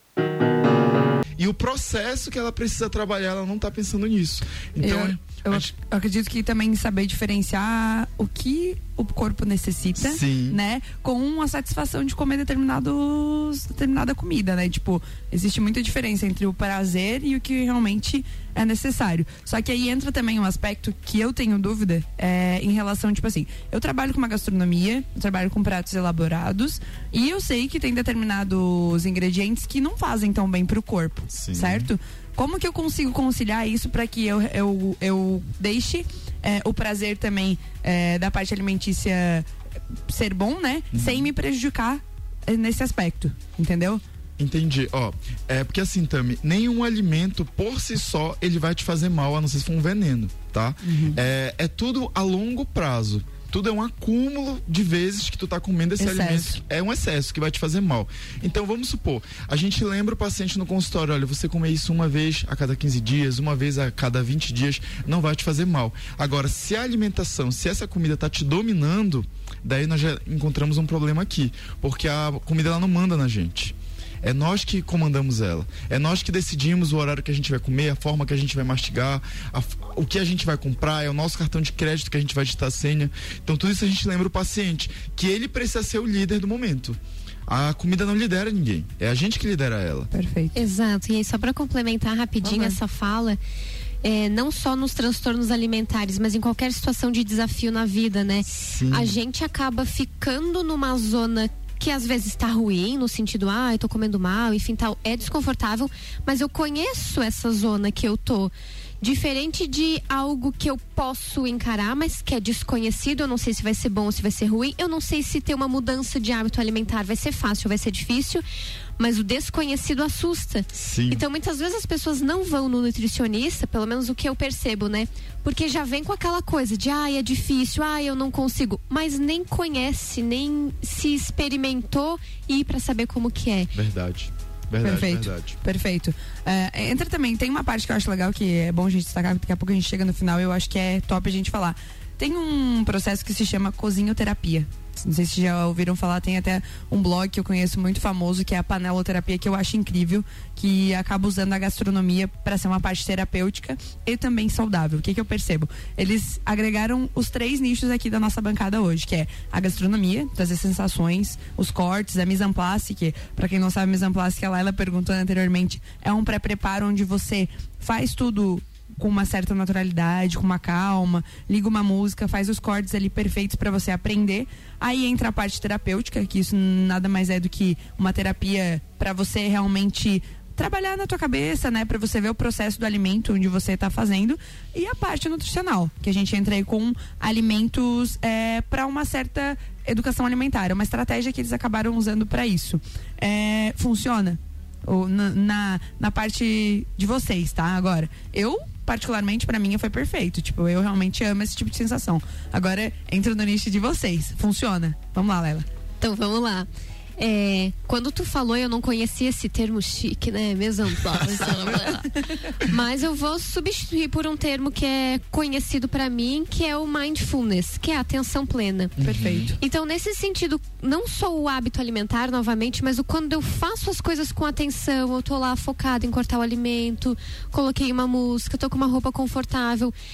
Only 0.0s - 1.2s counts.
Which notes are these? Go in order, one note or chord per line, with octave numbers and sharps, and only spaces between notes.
D#3 F#3
B2 D#3
A#2 C#3
A#2 C#3